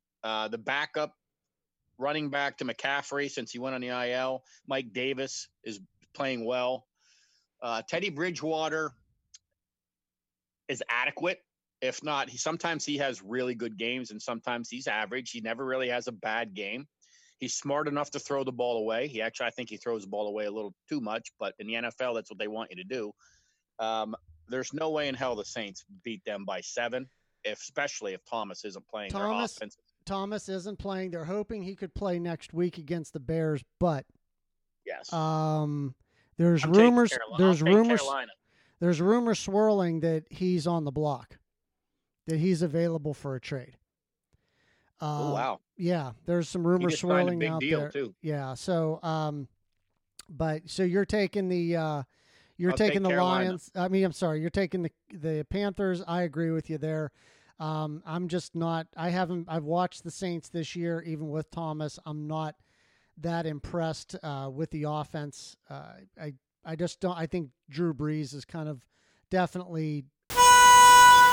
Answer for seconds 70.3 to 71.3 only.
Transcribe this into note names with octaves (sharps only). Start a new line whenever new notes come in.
B4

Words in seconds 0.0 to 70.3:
Uh, the backup running back to McCaffrey since he went on the IL, Mike Davis is playing well. Uh, Teddy Bridgewater is adequate. If not, he sometimes he has really good games and sometimes he's average. He never really has a bad game. He's smart enough to throw the ball away. He actually, I think he throws the ball away a little too much, but in the NFL, that's what they want you to do. Um, there's no way in hell the Saints beat them by seven, if, especially if Thomas isn't playing Thomas- their offense. Thomas isn't playing. They're hoping he could play next week against the Bears, but Yes. um, there's I'm rumors. There's rumors. Carolina. There's rumors swirling that he's on the block, that he's available for a trade. Uh, Oh wow. Yeah, there's some rumors swirling out there. too. Yeah, so um, but so you're taking the uh, you're I'll taking the Carolina. Lions. I mean, I'm sorry, you're taking the the Panthers. I agree with you there. Um, I'm just not. I haven't. I've watched the Saints this year, even with Thomas. I'm not that impressed uh, with the offense. Uh, I I just don't. I think Drew Brees is kind of definitely